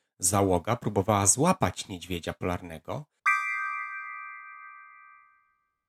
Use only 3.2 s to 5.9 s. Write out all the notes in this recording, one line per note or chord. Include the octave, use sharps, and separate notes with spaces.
D6 D#6 G6 B6 C7 D7